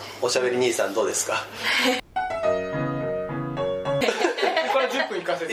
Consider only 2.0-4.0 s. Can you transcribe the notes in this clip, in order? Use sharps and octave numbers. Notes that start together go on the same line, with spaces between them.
F#5
E5
F#2 D#5
C#3 E3 B3
F#2
C#3 E3 B3
F#2 C#5
C#3 C#5